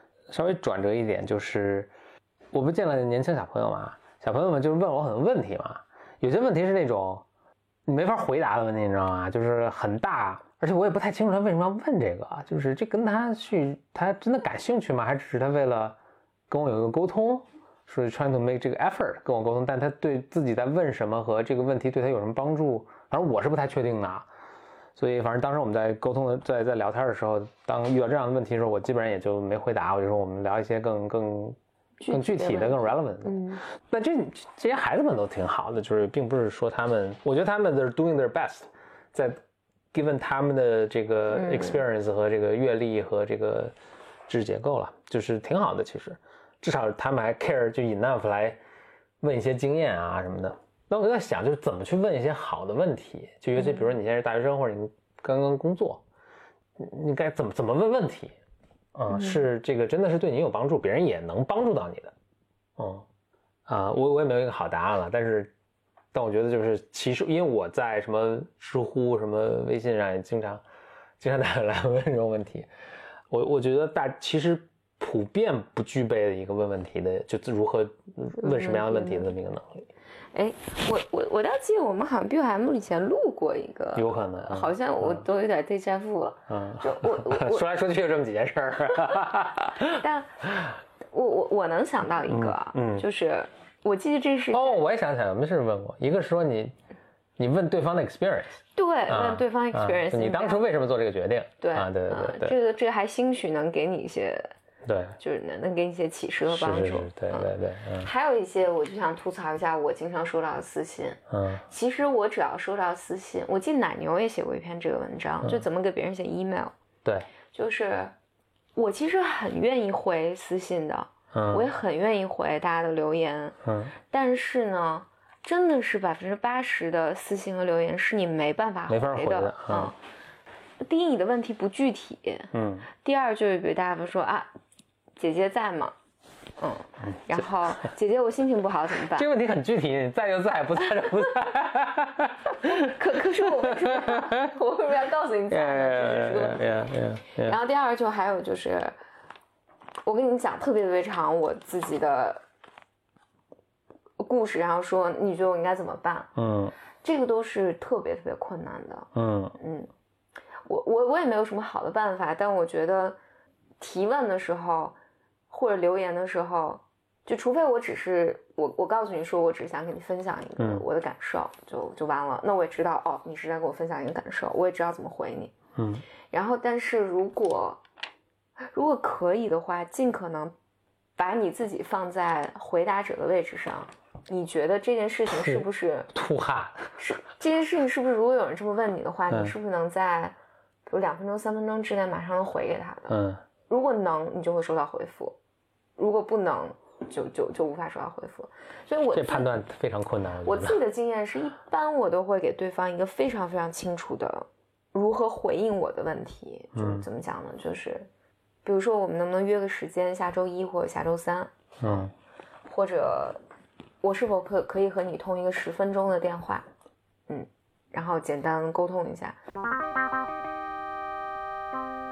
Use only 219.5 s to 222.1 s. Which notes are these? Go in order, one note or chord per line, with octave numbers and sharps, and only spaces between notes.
G3
A#3
C4
D#4 G4 D#5 G5
C4
C4
D#4
D#4
C4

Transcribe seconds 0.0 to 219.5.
稍微转折一点，就是我不见了年轻小朋友嘛，小朋友们就是问我很多问题嘛。有些问题是那种你没法回答的问题，你知道吗？就是很大，而且我也不太清楚他为什么要问这个啊。就是这跟他去，他真的感兴趣吗？还只是他为了跟我有一个沟通，说 trying to make 这个 effort 跟我沟通？但他对自己在问什么和这个问题对他有什么帮助？反正我是不太确定的。所以，反正当时我们在沟通的，在在聊天的时候，当遇到这样的问题的时候，我基本上也就没回答。我就说我们聊一些更更。更具体的、更 relevant。嗯，但这 这些孩子们都挺好的，就是并不是说他们，我觉得他们 they're doing their best，在 given 他们的这个 experience 和这个阅历和这个 知识结构了，就是挺好的。其实，至少他们还 care 就 enough 来 问一些经验啊什么的。那我在想，就是怎么去问一些好的问题，就尤其比如说你现在是大学生或者你刚刚工作，你该怎么怎么问问题？嗯，是这个真的是对你有帮助，别人也能帮助到你的。嗯，啊，我我也没有一个好答案了，但是，但我觉得就是其实，因为我在什么知乎、什么微信上也经常，经常大家来问这种问题，我我觉得大其实普遍不具备的一个问问题的，就如何问什么样的问题的这么一个能力。哎，我我我倒记得我们好像 B M 以前录过一个，有可能，好像我都有点 deja vu 了。嗯，就我我 说来说去就这么几件事儿。但，我我我能想到一个，嗯，就是我记得这是哦，我也想起来，我们是问过，一个说你 你问对方的 experience，对，问对方 experience，你当初为什么做这个决定？对啊，对对对对，这个这个还兴许能给你一些对，就是能能给你一些启示和帮助。是是是，对嗯对对，嗯。还有一些，我就想吐槽一下我经常收到的私信。嗯。其实我只要收到私信，我记得奶牛也写过一篇这个文章，就怎么给别人写 email，对，就是我其实很愿意回私信的，嗯我也很愿意回大家的留言，嗯但是呢，真的是百分之八十的私信和留言是你没办法回的的嗯啊。第一，你的问题不具体；嗯第二，就是比如大家说啊，姐姐在吗？嗯，然后姐姐我心情不好怎么办这？个问题很具体，你在就在，不在就不在。可可是我为什么我为什么要告诉你在呢？这是个问题。呀呀然后第二就还有就是，我跟你讲特别特别长我自己的故事，然后说你觉得我应该怎么办？嗯这个都是特别特别困难的。嗯我我我也没有什么好的办法，但我觉得提问的时候或者留言的时候，就除非我只是我我告诉你说我只是想跟你分享一个嗯我的感受，就就完了。那我也知道哦，你是在跟我分享一个感受，我也知道怎么回你。嗯然后，但是如果如果可以的话，尽可能把你自己放在回答者的位置上。你觉得这件事情是不是 吐哈。是这件事情是不是？如果有人这么问你的话，嗯你是不是能在比如两分钟、三分钟之内马上能回给他的？嗯如果能，你就会收到回复；如果不能，就就就无法收到回复。所以我这判断非常困难。我自己的经验是一般我都会给对方一个非常非常清楚的如何回应我的问题。就是怎么讲呢？就是比如说我们能不能约个时间，下周一或者下周三，嗯或者我是否可可以和你通一个十分钟的电话，嗯，然后简单沟通一下。